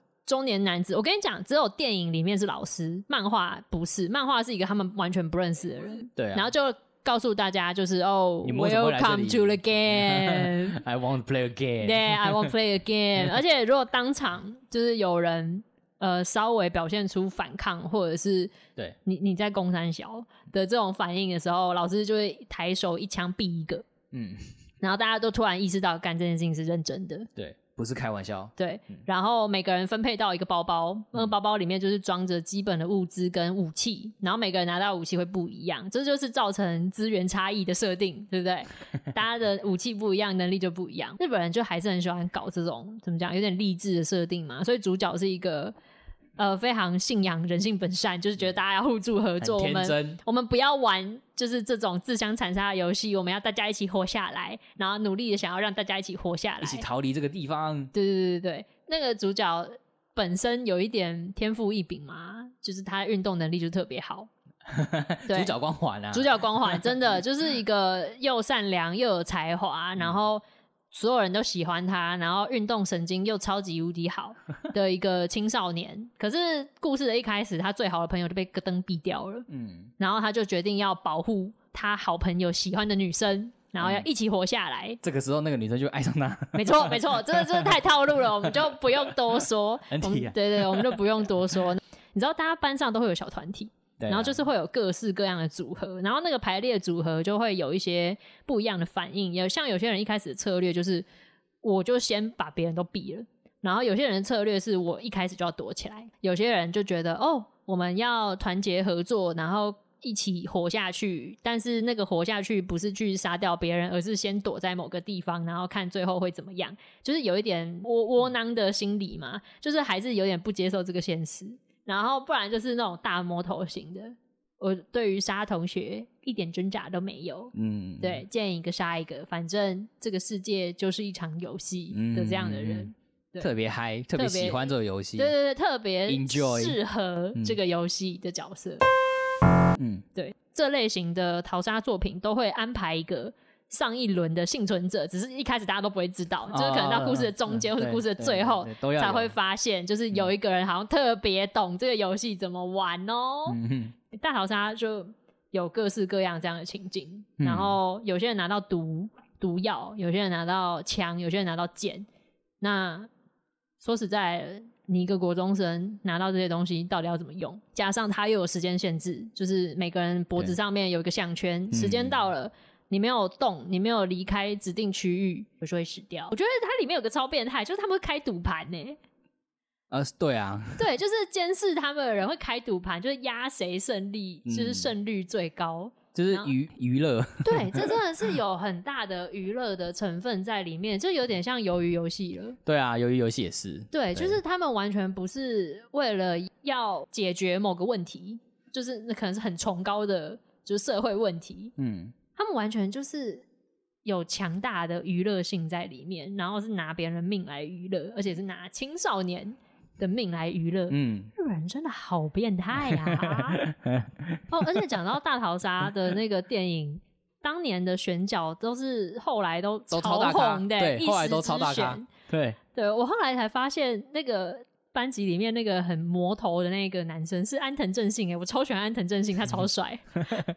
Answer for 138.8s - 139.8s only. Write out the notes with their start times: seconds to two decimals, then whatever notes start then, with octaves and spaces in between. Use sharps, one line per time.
138.81 C5
139.42 F1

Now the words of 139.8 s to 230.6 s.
嗯，对，这类型的淘沙作品都会安排一个上一轮的幸存者，只是一开始大家都不会知道，就是可能到故事的中间、哦或者故事的最后才会发现，就是有一个人好像特别懂这个游戏怎么玩哦。嗯，大逃杀就有各式各样这样的情景，嗯然后有些人拿到毒毒药，有些人拿到枪，有些人拿到剑。那说实在，你一个国中生拿到这些东西，到底要怎么用？加上它又有时间限制，就是每个人脖子上面有一个项圈，时间到了。你没有动，你没有离开指定区域，就会死掉。我觉得它里面有个超变态，就是他们会开赌盘呢。呃，对啊，对，就是监视他们的人会开赌盘，就是压谁胜利，嗯就是胜率最高。就是娱娱乐，对，这真的是有很大的娱乐的成分在里面，就有点像鱿鱼游戏了。对啊，鱿鱼游戏也是，对，对就是他们完全不是为了要解决某个问题，就是那可能是很崇高的，就是社会问题，嗯，他们完全就是有强大的娱乐性在里面，然后是拿别人的命来娱乐，而且是拿青少年的命来娱乐。嗯，日本人真的好变态啊！哦，而且讲到大逃杀的那个电影，当年的选角都是后来都都超红的，对后来都超大咖选对，对我后来才发现，那个班级里面那个很魔头的那个男生是安藤正信哎，我超喜欢安藤正信，他超帅。